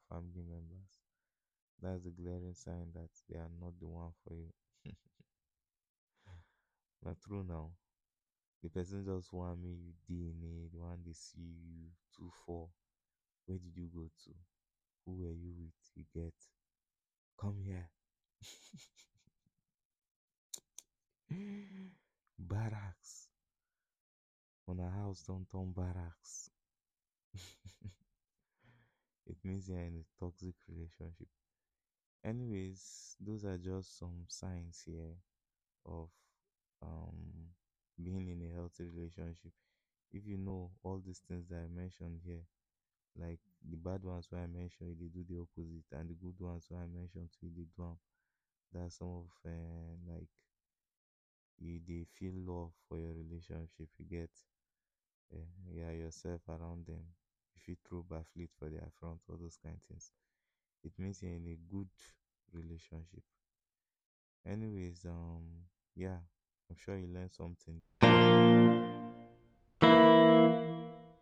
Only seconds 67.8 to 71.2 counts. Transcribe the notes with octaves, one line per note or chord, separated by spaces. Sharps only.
A#2 F3 A#3 D4 F4
E3 A#3 E4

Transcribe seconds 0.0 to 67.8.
family members, that's a glaring sign that they are not the one for you. not true now. The person just want me you DNA, the one they see you two four. Where did you go to? Who were you with? You get come here. barracks. When a house don't turn barracks. it means you're in a toxic relationship. Anyways, those are just some signs here of um being in a healthy relationship. If you know all these things that I mentioned here, like the bad ones where I mentioned, they do the opposite, and the good ones where I mentioned they do them. That's some of uh, like you they feel love for your relationship. You get yeah yourself around them. If you throw backflip for their front, all those kind of things. It means you're in a good relationship. Anyways, um, yeah, I'm sure you learned something